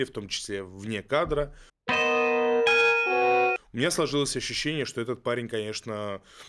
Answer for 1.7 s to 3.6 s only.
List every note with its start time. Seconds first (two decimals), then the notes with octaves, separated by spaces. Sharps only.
1.89 B3 A#4 C5 D#5 A#6 E7
2.67 G#5 F6 D#7
3.07 C4 F#4 B4